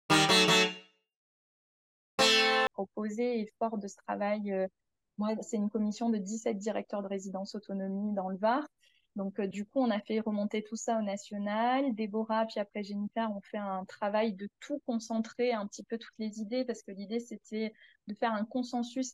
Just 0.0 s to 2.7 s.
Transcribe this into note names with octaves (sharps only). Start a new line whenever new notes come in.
D#3 G3
F#3 A3
F#3 A3
A3 C4